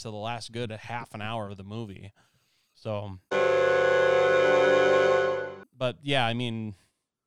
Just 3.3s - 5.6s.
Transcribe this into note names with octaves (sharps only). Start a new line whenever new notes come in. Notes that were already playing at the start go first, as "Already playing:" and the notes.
G2 D3 F#3 C5 F#5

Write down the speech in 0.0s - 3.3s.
to the last good half an hour of the movie. So,